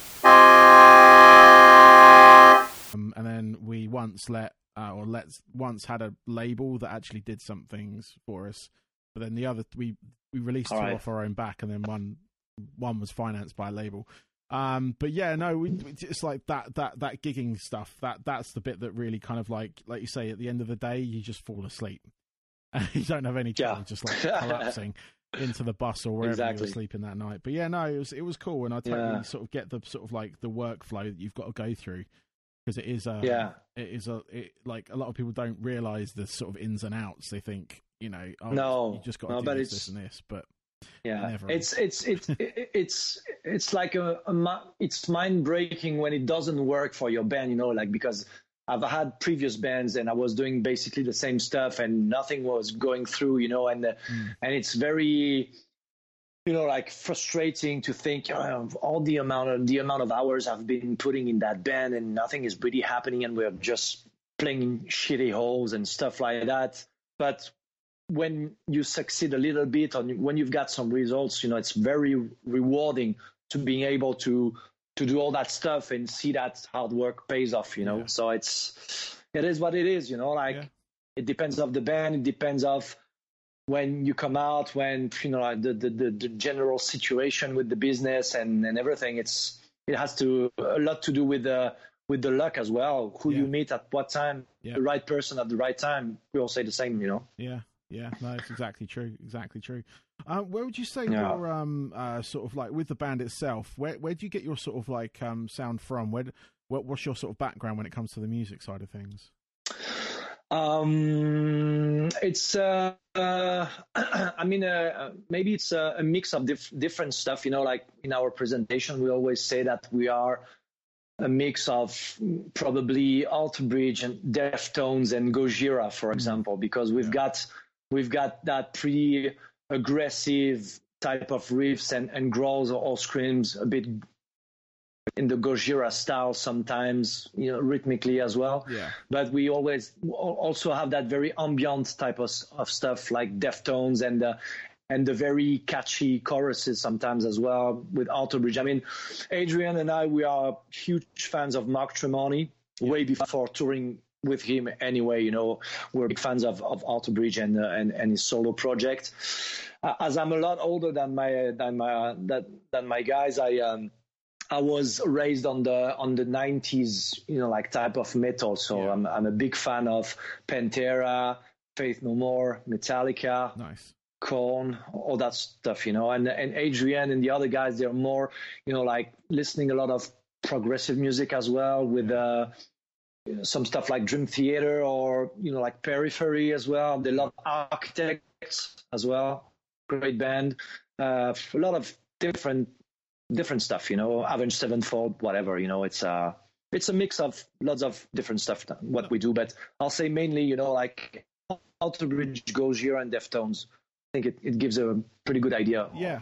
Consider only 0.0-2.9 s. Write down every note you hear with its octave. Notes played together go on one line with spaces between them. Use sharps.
C4 F4 G4 D#5 G#5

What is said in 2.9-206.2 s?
um, and then we once let uh, or let once had a label that actually did some things for us. But then the other we we released all two right. off our own back, and then one one was financed by a label. Um, but yeah, no, we, it's like that that that gigging stuff. That that's the bit that really kind of like like you say at the end of the day, you just fall asleep. you don't have any trouble yeah. just like collapsing into the bus or wherever exactly. you were sleeping that night. But yeah, no, it was it was cool, and I totally yeah. sort of get the sort of like the workflow that you've got to go through because it is a yeah it is a it, like a lot of people don't realize the sort of ins and outs. They think you know oh, no you just got to no, do this, this and this, but yeah. It's, it's it's it's it's like a, a it's mind breaking when it doesn't work for your band you know like because i've had previous bands and i was doing basically the same stuff and nothing was going through you know and mm. and it's very you know like frustrating to think of all the amount of the amount of hours i've been putting in that band and nothing is really happening and we're just playing shitty holes and stuff like that. But when you succeed a little bit on when you've got some results, you know, it's very rewarding to being able to to do all that stuff and see that hard work pays off, you know. Yeah. So it's it is what it is, you know, like yeah. it depends of the band, it depends of when you come out, when you know the, the, the, the general situation with the business and, and everything. It's it has to a lot to do with the with the luck as well, who yeah. you meet at what time, the right person at the right time. We all say the same, you know. Yeah, yeah, no, it's exactly true. Exactly true. Uh, where would you say yeah. your um uh, sort of like with the band itself? Where where do you get your sort of like um sound from? Where what, what's your sort of background when it comes to the music side of things? Um, it's uh, uh I mean, uh, maybe it's a, a mix of dif- different stuff. You know, like in our presentation, we always say that we are a mix of probably Alter Bridge and Deftones and Gojira, for mm. example, because we've yeah. got we've got that pretty aggressive type of riffs and, and growls or screams a bit in the Gojira style sometimes, you know, rhythmically as well. Yeah. But we always also have that very ambient type of, of stuff like Deftones and uh, and the very catchy choruses sometimes as well with Alter Bridge. I mean, Adrian and I, we are huge fans of Mark Tremonti way before touring with him anyway. You know, we're big fans of, of Alter Bridge and, uh, and, and his solo project. Uh, as I'm a lot older than my, than my, than, than my guys, I, um, I was raised on the on the 90s, you know, like type of metal. So yeah. I'm I'm a big fan of Pantera, Faith No More, Metallica, nice. Korn, all that stuff, you know. And and Adrian and the other guys, they're more, you know, like listening a lot of progressive music as well with uh, some stuff like Dream Theater or you know like Periphery as well. They love Architects as well, great band. Uh, a lot of different different stuff, you know, Avenged Sevenfold, whatever, you know, it's uh it's a mix of lots of different stuff what we do, but I'll say mainly, you know, like Alter Bridge Gojira and Deftones. I think it, it gives a pretty good idea yeah.